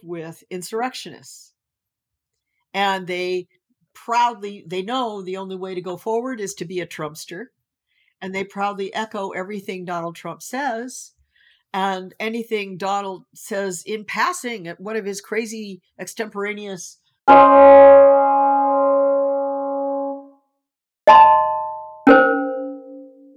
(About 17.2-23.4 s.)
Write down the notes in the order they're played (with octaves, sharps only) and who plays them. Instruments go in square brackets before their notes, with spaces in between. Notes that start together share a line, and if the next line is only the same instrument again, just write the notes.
[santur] C#4 C5 D#5
[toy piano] D#5 A5 C6
C#4 A#4 C5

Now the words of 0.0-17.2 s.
with insurrectionists. And they proudly, they know the only way to go forward is to be a Trumpster. And they proudly echo everything Donald Trump says and anything Donald says in passing at one of his crazy extemporaneous